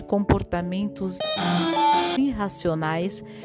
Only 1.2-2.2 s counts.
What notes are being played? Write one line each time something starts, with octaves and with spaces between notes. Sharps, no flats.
D#5
G2 F3
E4
D5 A5
F#2 F4